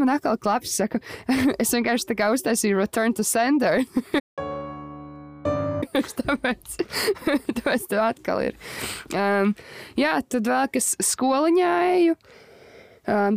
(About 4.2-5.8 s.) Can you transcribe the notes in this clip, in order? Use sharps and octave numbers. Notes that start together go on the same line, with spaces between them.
D2 D3 C#5
G#1 F#2 C#3 D5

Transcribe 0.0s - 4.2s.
man atkal klaps. Saku, es vienkārši tā kā uztaisīju return to sender.